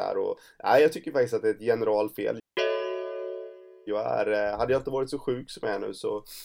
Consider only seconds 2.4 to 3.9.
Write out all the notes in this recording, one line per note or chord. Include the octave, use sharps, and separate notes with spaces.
F#4 A4 C#5 D#5 E5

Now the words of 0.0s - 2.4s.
där och nej, jag tycker faktiskt att det är ett generalfel.